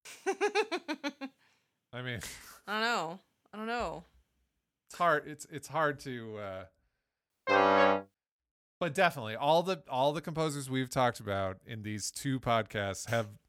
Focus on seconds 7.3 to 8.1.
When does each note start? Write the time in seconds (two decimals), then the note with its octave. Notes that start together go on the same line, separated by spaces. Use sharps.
7.48 G2 G3 C#4 C5
7.77 C#5